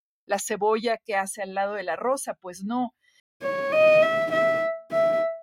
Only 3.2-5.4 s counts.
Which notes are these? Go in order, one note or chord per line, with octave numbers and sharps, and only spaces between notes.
C#5
D#5
E5
E5
E5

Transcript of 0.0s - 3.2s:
la cebolla que hace al lado de la rosa, pues no,